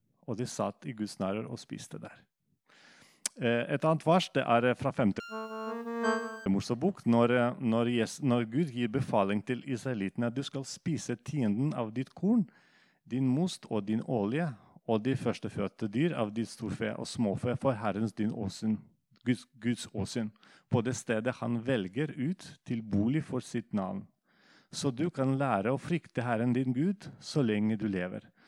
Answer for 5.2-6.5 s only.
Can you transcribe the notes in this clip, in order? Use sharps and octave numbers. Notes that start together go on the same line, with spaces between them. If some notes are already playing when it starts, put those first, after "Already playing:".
Already playing: F6
A3
A3
A#3
A#3
A3 G6
A3